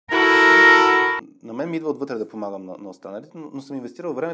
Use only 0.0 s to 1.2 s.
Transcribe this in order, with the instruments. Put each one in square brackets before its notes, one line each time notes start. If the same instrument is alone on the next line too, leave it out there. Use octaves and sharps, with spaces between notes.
[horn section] E4 F#4 A4 [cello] A#4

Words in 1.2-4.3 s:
на мен ми идва отвътре да помагам на, на останалите, но, но съм инвестирал време